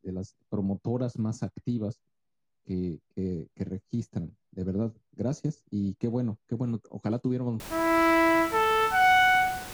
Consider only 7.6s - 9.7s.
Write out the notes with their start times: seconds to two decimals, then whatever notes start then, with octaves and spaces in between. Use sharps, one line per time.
7.73 E4
8.53 A4
8.94 F#5